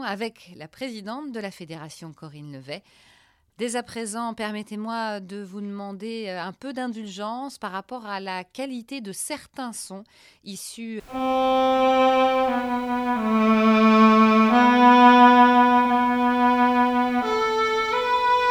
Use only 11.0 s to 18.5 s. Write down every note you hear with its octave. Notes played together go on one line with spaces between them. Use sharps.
C4
B3
A3
B3
B3
A4
B4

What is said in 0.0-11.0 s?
avec la présidente de la fédération, Corinne Levet. Dès à présent, permettez-moi de vous demander euh, un peu d'indulgence par rapport à la qualité de certains sons issus